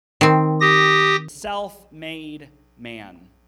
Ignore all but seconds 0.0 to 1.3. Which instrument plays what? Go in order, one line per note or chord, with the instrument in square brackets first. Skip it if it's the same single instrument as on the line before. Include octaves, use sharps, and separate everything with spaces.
[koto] D#3 C4
[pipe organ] G4 D#6 A#6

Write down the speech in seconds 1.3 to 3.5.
self made man.